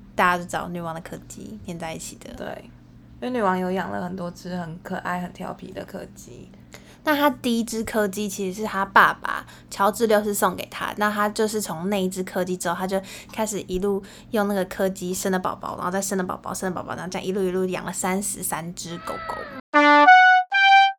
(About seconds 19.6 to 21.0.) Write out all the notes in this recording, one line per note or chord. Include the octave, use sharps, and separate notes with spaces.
D4
F#5
G5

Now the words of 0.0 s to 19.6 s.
大家都找女王的柯基连在一起的。对，因为女王有养了很多只很可爱、很调皮的柯基。那他第一只柯基其实是他爸爸乔治六世送给他，那他就是从那一只柯基之后，他就开始一路用那个柯基生的宝宝，然后再生的宝宝，生的宝宝，然后这样一路一路养了三十三只狗狗。